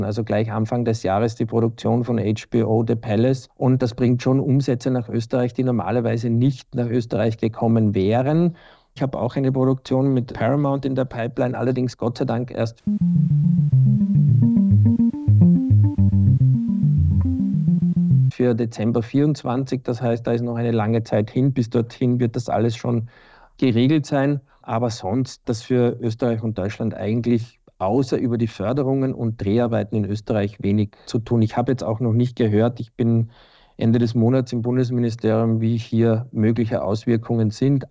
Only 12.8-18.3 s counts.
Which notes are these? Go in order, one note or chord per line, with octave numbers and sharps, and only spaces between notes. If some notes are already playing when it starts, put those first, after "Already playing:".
G#3
F3
D3
D3
F3
D3
C3
G#3
G3
D3
A#2
A#3
G3
G#2
A#3
A#3
D4
G#2
F3
C4
G#2
D4
G2
G2
C3
C3
A#3
G3
D3
F2
G2
C4
G3
D#3
F3
F3
F3
C3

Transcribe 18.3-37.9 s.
für Dezember 24. Das heißt, da ist noch eine lange Zeit hin. Bis dorthin wird das alles schon geregelt sein. Aber sonst, dass für Österreich und Deutschland eigentlich außer über die Förderungen und Dreharbeiten in Österreich wenig zu tun. Ich habe jetzt auch noch nicht gehört, ich bin Ende des Monats im Bundesministerium, wie hier mögliche Auswirkungen sind.